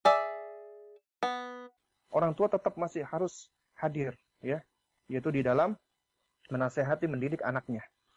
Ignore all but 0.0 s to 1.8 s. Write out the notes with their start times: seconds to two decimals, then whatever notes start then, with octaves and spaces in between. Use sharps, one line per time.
0.05 G#4 D5 E5
1.23 B3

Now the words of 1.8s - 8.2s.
orang tua tetap masih harus hadir ya. Yaitu di dalam menasehati mendidik anaknya